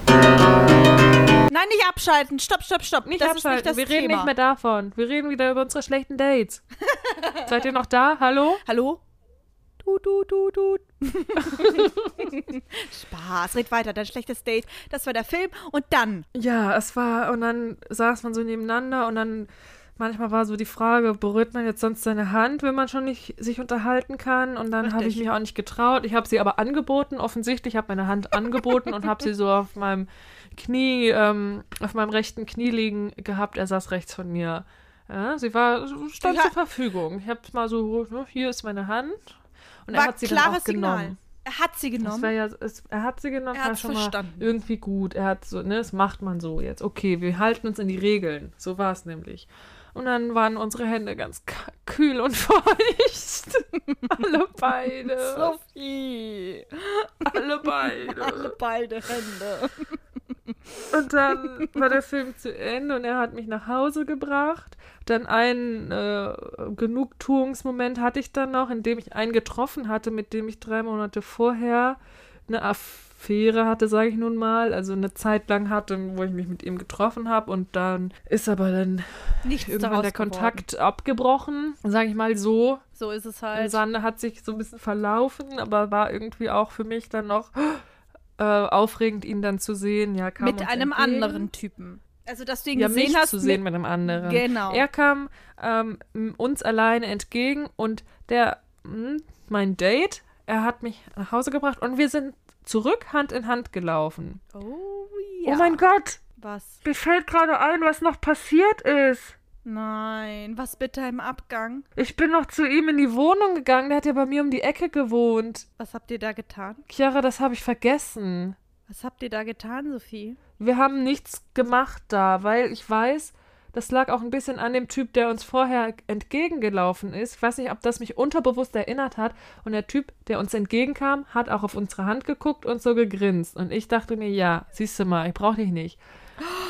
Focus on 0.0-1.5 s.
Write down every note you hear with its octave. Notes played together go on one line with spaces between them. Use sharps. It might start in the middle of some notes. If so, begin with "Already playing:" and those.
C3 F#3 B3
D#5
C3 F#3 B3
C3 D#3 G3
D#5
C3 D#3 G3 C5
B4
C3 D#3 A3 B4